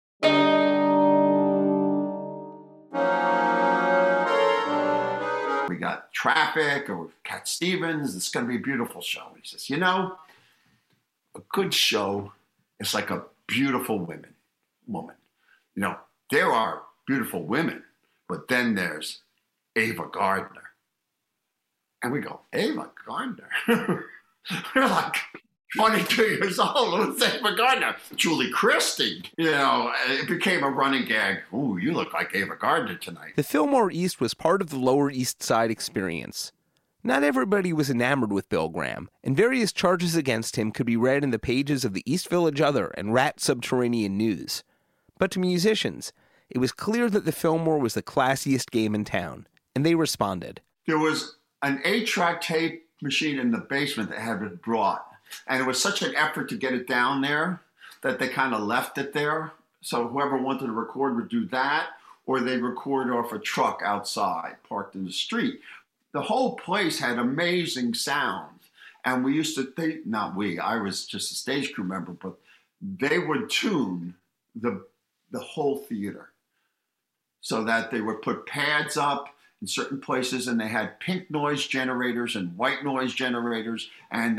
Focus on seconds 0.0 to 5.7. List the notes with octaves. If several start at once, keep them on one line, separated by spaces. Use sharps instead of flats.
D3 G3 D4 D#4 D#5
F3 F#3 A#3 C#4 D#4
A4 A#4 C#5 A#5 C6
B2 F#3 G3 D4
D#4 G#4 B4
C#4 D#4 G#4 A#4